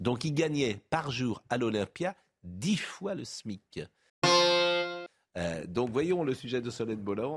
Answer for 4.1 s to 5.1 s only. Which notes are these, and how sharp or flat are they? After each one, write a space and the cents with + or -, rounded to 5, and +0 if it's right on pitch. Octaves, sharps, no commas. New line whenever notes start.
F3 +0 F4 +0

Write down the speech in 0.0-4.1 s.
Donc, il gagnait par jour à l'Olympia 10 fois le SMIC.